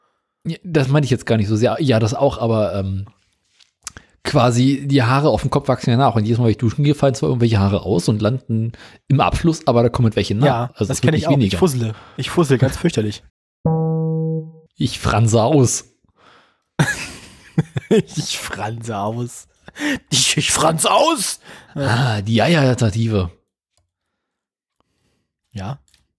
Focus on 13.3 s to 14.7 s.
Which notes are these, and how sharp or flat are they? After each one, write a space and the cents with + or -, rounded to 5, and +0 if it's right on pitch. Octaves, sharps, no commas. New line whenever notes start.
E3 -45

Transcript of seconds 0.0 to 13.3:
Ja, das meine ich jetzt gar nicht so sehr. Ja, das auch, aber ähm, quasi die Haare auf dem Kopf wachsen ja nach. Und jedes Mal, wenn ich duschen gehe, fallen zwar irgendwelche Haare aus und landen im Abfluss, aber da kommen welche nach. Ja, also das kenne ich nicht auch. weniger. Ich fussele. Ich fussel ganz fürchterlich.